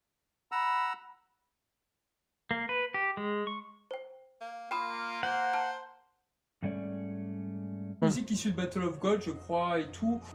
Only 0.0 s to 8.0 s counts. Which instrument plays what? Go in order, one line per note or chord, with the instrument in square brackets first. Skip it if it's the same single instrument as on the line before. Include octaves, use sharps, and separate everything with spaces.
[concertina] F#5 A#5 E6 [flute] B5
[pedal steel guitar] A#3
B4
G4
G#3
C#6
[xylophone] C5 G5
[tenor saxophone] A#3
[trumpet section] A#3 [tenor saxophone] F4 [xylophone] G5 B5 D#6
[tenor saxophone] C5 [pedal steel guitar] F#5
[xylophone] A5 F6 G6
[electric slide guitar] G#2 G3 A3 C#4 C#5 D5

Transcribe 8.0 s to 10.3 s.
musiques issues de Battle of God, je crois, et tout.